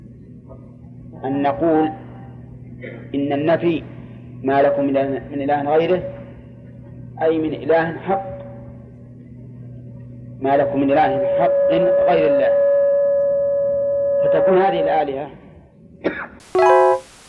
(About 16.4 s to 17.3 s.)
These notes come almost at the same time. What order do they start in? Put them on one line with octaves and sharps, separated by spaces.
F#4 E5 G#5 B5 C5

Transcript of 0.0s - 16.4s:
أن نقول إن النفي ما لكم من إله غيره أي من إله حق. ما لكم من إله حق غير الله. فتكون هذه الآلهة